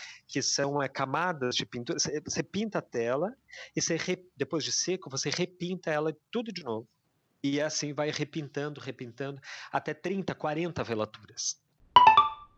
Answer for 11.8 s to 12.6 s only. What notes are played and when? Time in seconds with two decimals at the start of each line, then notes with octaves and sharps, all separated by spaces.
11.96 B5
12.07 A5
12.17 D6